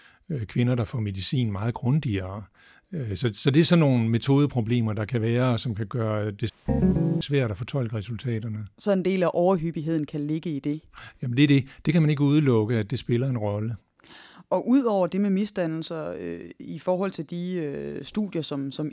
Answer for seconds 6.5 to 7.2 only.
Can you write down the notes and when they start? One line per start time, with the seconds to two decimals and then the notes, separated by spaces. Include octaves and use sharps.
6.68 C#2 A#3 C4
6.82 F#3 G#3
6.89 C#3
6.95 E3 F#3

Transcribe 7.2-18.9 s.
svært at fortolke resultaterne. Så en del af overhyppigheden kan ligge i det? Jamen det er det. Det kan man ikke udelukke, at det spiller en rolle. Og ud over det med misdannelser, øh, i forhold til de øh, studier, som, som